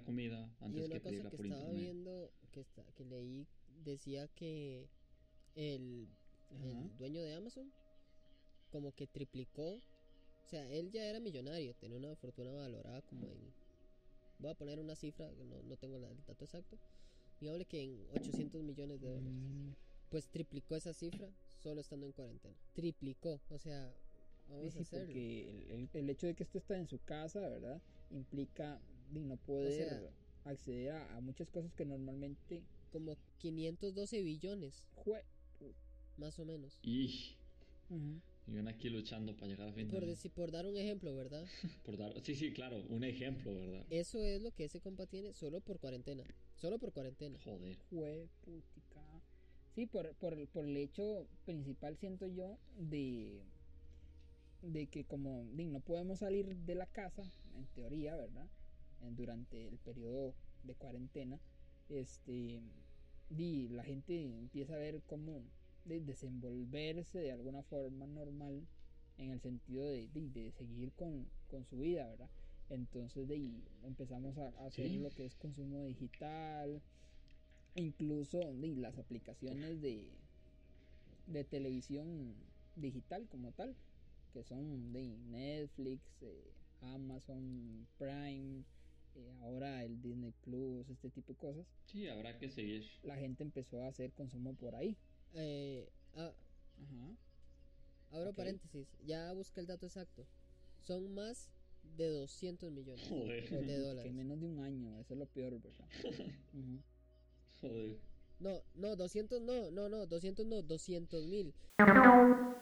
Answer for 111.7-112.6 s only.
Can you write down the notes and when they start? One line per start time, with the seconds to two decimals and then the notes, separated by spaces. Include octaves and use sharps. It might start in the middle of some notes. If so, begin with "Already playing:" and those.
111.79 G#3
111.87 G3
111.95 C4
112.03 B3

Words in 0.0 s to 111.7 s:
comida antes que pedirla que por estaba viendo, que, está, que leí, decía que el, dueño de Amazon como que triplicó. O sea, él ya era millonario, tenía una fortuna valorada como en... Voy a poner una cifra, no, no tengo el dato exacto. Digámosle que en 800 millones de dólares. Mm pues triplicó esa cifra solo estando en cuarentena. Triplicó, o sea, vamos a hacerlo. Porque el, hecho de que esto está en su casa, ¿verdad? Implica de no poder acceder a, muchas cosas que normalmente... Como 512 billones. Jue... Más o menos. Y... Y van aquí luchando para llegar a fin por, decir, por dar un ejemplo, ¿verdad? por dar, sí, sí, claro, un ejemplo, ¿verdad? Eso es lo que ese compa tiene solo por cuarentena. Solo por cuarentena. Joder. Jue putica. Sí, por, por, por el hecho principal siento yo de, de que como no podemos salir de la casa, en teoría, ¿verdad? Durante el periodo de cuarentena, este, y la gente empieza a ver cómo de desenvolverse de alguna forma normal en el sentido de, de, seguir con, con, su vida, ¿verdad? Entonces de ahí empezamos a, hacer lo que es consumo digital, incluso las aplicaciones de, de televisión digital como tal, que son de Netflix, eh, Amazon Prime, eh, ahora el Disney Plus, este tipo de cosas. Sí, habrá que seguir. La gente empezó a hacer consumo por ahí. Eh, ah, Ajá. Ahora paréntesis, ya busca el dato exacto. Son más de 200 millones de dólares. Que menos de un año, eso es lo peor, ¿verdad? Joder. No, no, 200 no, no, no, 200 no, 200 mil.